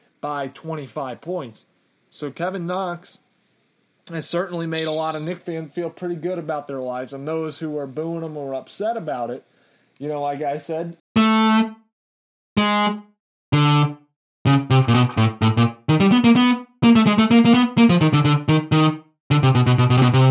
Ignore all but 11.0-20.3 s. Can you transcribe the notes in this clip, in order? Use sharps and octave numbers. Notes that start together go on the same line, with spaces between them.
A3
G#3
D3
C#3
C3
A#2
B2
A2
A2
A#2
D#3
G3
B3
A#3
B3
A#3
A3
G#3
A3
A#3
A#3
B3
A#3
F3
D#3
D3
D3
D#3
D#3
D3
C3
B2
B2
B2
B2
C3
B2
C3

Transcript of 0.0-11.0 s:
by 25 points. So Kevin Knox has certainly made a lot of Knick fans feel pretty good about their lives, and those who are booing him or upset about it, you know, like I said,